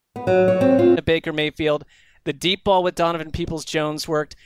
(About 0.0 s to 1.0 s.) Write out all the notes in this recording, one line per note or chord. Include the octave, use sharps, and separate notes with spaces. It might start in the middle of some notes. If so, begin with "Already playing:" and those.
B3
F#3
C#5
C4
F4